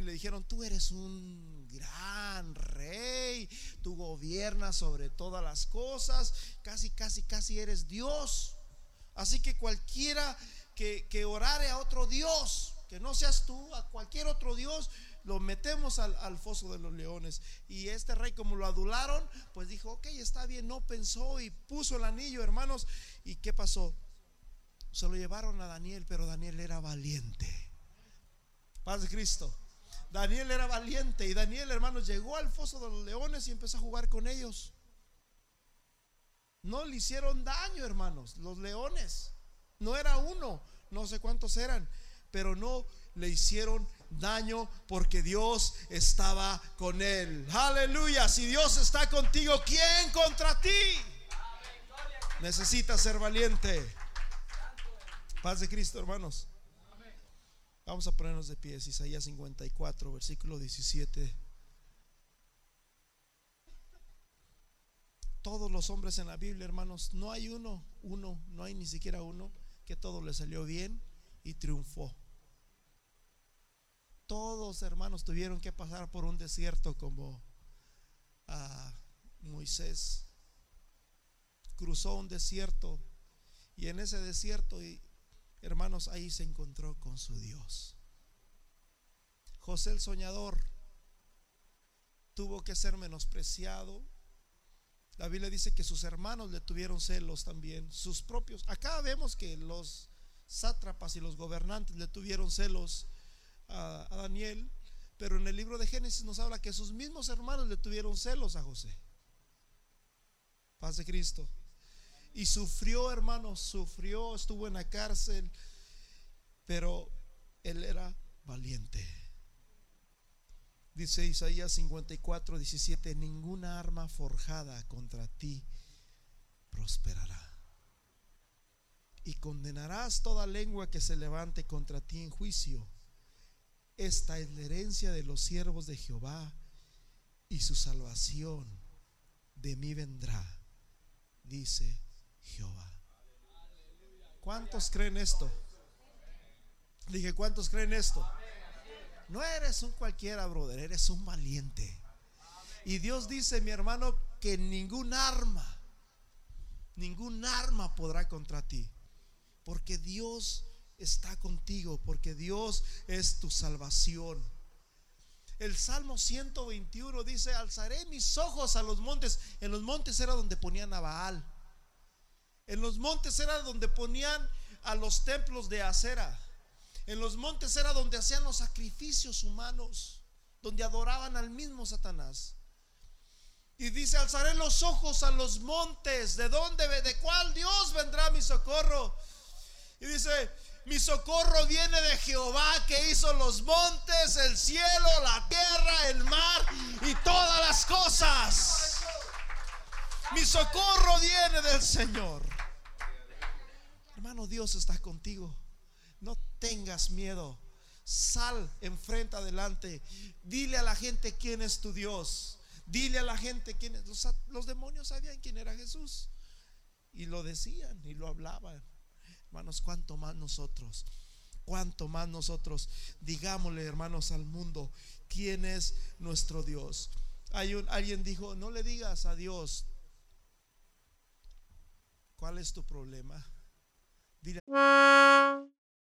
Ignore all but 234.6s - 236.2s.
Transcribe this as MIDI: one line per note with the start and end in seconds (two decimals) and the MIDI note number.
234.70 235.62 61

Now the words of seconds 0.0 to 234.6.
le dijeron, tú eres un gran rey, tú gobiernas sobre todas las cosas, casi, casi, casi eres Dios. Así que cualquiera que, orare a otro Dios, que no seas tú, a cualquier otro Dios, lo metemos al, al, foso de los leones. Y este rey, como lo adularon, pues dijo, ok, está bien, no pensó y puso el anillo, hermanos. ¿Y qué pasó? Se lo llevaron a Daniel, pero Daniel era valiente. Paz de Cristo. Daniel era valiente y Daniel, hermanos, llegó al foso de los leones y empezó a jugar con ellos. No le hicieron daño, hermanos, los leones. No era uno, no sé cuántos eran, pero no le hicieron daño porque Dios estaba con él. Aleluya, si Dios está contigo, ¿quién contra ti? Necesita ser valiente. Paz de Cristo, hermanos. Vamos a ponernos de pies, Isaías 54, versículo 17. Todos los hombres en la Biblia, hermanos, no hay uno, uno, no hay ni siquiera uno que todo le salió bien y triunfó. Todos, hermanos, tuvieron que pasar por un desierto como a Moisés. Cruzó un desierto y en ese desierto Hermanos, ahí se encontró con su Dios. José el soñador tuvo que ser menospreciado. La Biblia dice que sus hermanos le tuvieron celos también, sus propios. Acá vemos que los sátrapas y los gobernantes le tuvieron celos a, a Daniel, pero en el libro de Génesis nos habla que sus mismos hermanos le tuvieron celos a José. Paz de Cristo. Y sufrió, hermanos, sufrió, estuvo en la cárcel, pero él era valiente. Dice Isaías 54, 17, ninguna arma forjada contra ti prosperará. Y condenarás toda lengua que se levante contra ti en juicio. Esta es la herencia de los siervos de Jehová y su salvación de mí vendrá, dice Jehová. ¿Cuántos creen esto? Dije, ¿cuántos creen esto? No eres un cualquiera, brother, eres un valiente. Y Dios dice, mi hermano, que ningún arma, ningún arma podrá contra ti. Porque Dios está contigo, porque Dios es tu salvación. El Salmo 121 dice, alzaré mis ojos a los montes. En los montes era donde ponían a Baal. En los montes era donde ponían a los templos de acera. En los montes era donde hacían los sacrificios humanos, donde adoraban al mismo Satanás. Y dice, alzaré los ojos a los montes, ¿de dónde, de cuál Dios vendrá mi socorro? Y dice, mi socorro viene de Jehová que hizo los montes, el cielo, la tierra, el mar y todas las cosas. Mi socorro viene del Señor. Hermano, Dios está contigo. No tengas miedo. Sal, enfrenta adelante. Dile a la gente quién es tu Dios. Dile a la gente quién es. Los, demonios sabían quién era Jesús. Y lo decían y lo hablaban. Hermanos, cuánto más nosotros. Cuánto más nosotros. Digámosle, hermanos, al mundo quién es nuestro Dios. Hay un, alguien dijo, no le digas a Dios cuál es tu problema. Dile